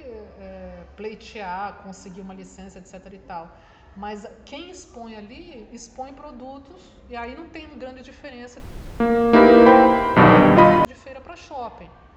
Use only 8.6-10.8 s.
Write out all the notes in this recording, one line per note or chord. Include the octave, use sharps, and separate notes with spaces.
A#3
A#3 D#4 E4 G4 A#4 B4
C5 G5 B5
B1 G2 B2 D3 D#3
G3
F4 D#5 B5